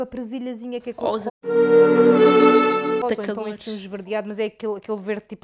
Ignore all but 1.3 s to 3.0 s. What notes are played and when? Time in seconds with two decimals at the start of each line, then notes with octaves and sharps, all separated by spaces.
1.48 D3 F#3 B3 D4 A#4
2.20 A4